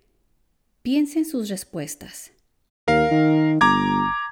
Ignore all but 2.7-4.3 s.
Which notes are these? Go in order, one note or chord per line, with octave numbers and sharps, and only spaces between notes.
D#2 A#4 F5
D#3
G1 A#5 D6 G#6